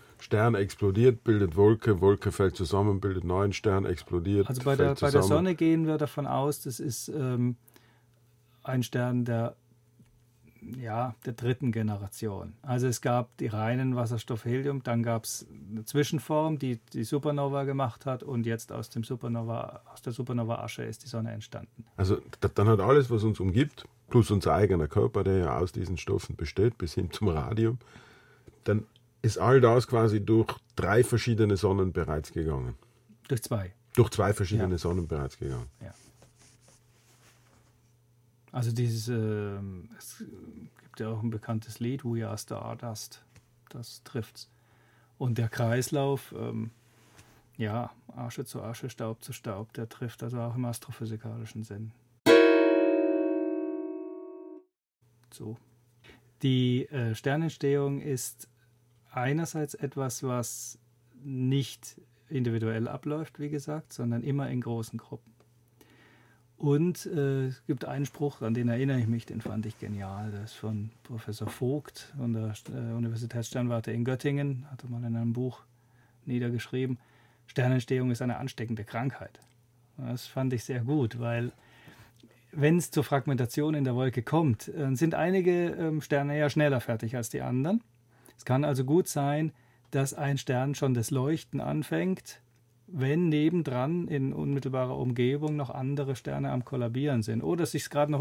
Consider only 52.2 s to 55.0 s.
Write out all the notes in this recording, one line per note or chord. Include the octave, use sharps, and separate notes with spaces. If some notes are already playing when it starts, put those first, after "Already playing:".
D#4 E4 F#4 A#4 C#5